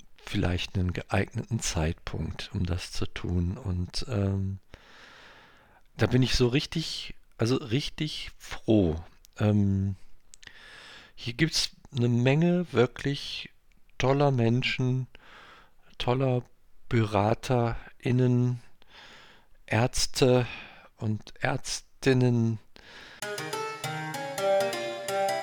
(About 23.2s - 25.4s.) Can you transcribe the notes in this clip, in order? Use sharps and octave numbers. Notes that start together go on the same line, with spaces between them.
G#3
D#3
A4
D#3
C#4
G3
A#3
F4
G3
E4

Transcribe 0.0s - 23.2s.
vielleicht einen geeigneten Zeitpunkt, um das zu tun. Und ähm, da bin ich so richtig, also richtig froh. Ähm, hier gibt es eine Menge wirklich toller Menschen, toller BeraterInnen, Ärzte und Ärztinnen,